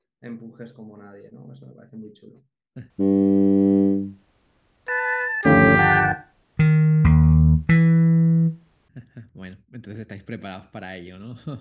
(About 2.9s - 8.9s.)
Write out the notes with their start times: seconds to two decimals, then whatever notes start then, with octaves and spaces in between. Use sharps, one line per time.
3.00 G2
4.88 B4 A5
5.45 G1 D#2 F3 A3 C#4 G4
5.79 F#5 G5 A5
6.59 D#3
7.04 D#2
7.69 E3